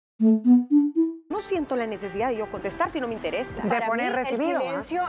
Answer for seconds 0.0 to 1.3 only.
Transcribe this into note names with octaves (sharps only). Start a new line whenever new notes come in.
A3
B3
D4
E4